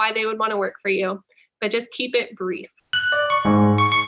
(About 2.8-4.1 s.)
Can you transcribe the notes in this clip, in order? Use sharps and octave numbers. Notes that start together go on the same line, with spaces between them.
F#6
D5
C#6
G#2
C#6
C#6